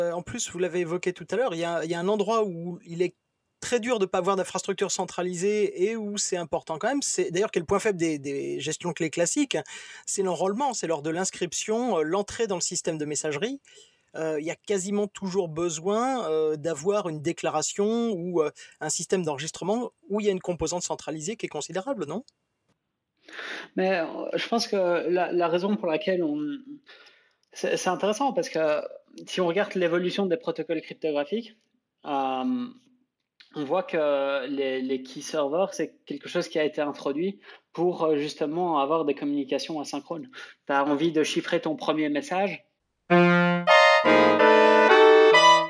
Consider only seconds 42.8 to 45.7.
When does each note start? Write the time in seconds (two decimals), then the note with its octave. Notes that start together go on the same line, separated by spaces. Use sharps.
43.10 F3
43.67 C#5 D#5 F5 A5 A#5 C6
44.04 A2 F3 A#3 D#4 G#4 B5
44.38 A3 D4 D#4 A4 B4
44.88 D#4 F#4 G4 A4
45.32 E3 D5 D#5 B5